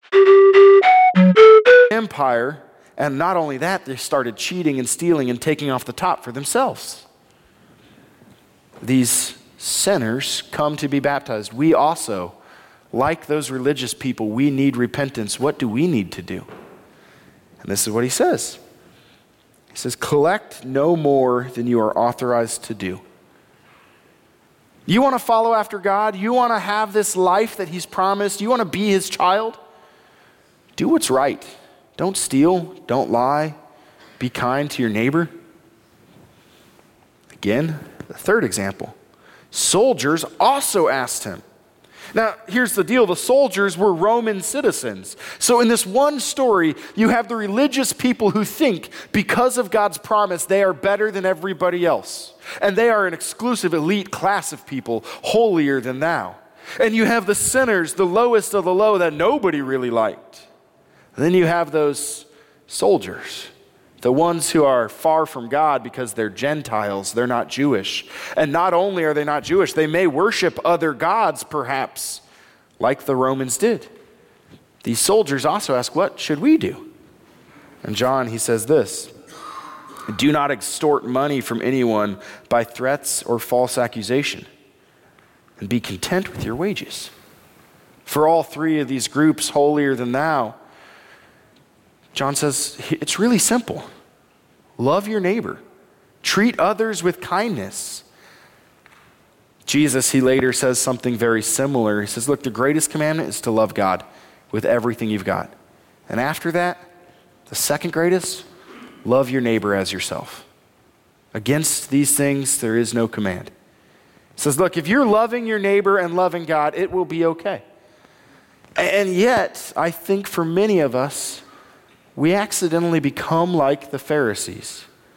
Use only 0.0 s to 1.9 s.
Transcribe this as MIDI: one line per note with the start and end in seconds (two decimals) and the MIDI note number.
0.13 0.23 67
0.26 0.50 67
0.53 0.78 67
0.83 1.09 78
1.15 1.30 54
1.36 1.58 69
1.66 1.83 71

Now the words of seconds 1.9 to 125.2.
Empire. And not only that, they started cheating and stealing and taking off the top for themselves. These sinners come to be baptized. We also, like those religious people, we need repentance. What do we need to do? And this is what he says He says, Collect no more than you are authorized to do. You want to follow after God? You want to have this life that He's promised? You want to be His child? Do what's right. Don't steal. Don't lie. Be kind to your neighbor. Again, the third example. Soldiers also asked him, now, here's the deal the soldiers were Roman citizens. So, in this one story, you have the religious people who think because of God's promise, they are better than everybody else. And they are an exclusive elite class of people, holier than thou. And you have the sinners, the lowest of the low, that nobody really liked. And then you have those soldiers the ones who are far from God because they're Gentiles, they're not Jewish. And not only are they not Jewish, they may worship other gods, perhaps, like the Romans did. These soldiers also ask, What should we do? And John, he says this Do not extort money from anyone by threats or false accusation, and be content with your wages. For all three of these groups, holier than thou, John says it's really simple love your neighbor, treat others with kindness. Jesus, he later says something very similar. He says, Look, the greatest commandment is to love God with everything you've got. And after that, the second greatest, love your neighbor as yourself. Against these things, there is no command. He says, Look, if you're loving your neighbor and loving God, it will be okay. And yet, I think for many of us, we accidentally become like the Pharisees.